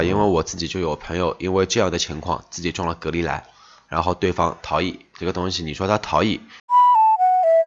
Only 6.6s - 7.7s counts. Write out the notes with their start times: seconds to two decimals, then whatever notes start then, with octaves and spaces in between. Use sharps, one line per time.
6.70 B5
6.95 A5
7.18 F#5
7.43 E5